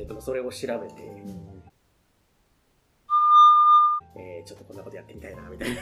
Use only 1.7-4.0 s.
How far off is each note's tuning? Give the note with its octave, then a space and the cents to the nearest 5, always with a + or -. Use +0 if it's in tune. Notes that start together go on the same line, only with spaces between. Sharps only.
D6 +45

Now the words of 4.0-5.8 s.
えーちょっとこんなことやってみたいな、みたいな。